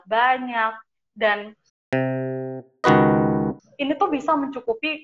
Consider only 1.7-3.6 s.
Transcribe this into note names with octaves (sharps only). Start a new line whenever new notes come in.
C3
C#2 D#3 F#4 B4 D#5